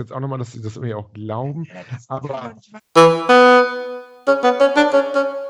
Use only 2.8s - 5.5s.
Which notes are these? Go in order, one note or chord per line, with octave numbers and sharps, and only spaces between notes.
E3
B3
C#4
B3
C#4
D4
C#4
C#4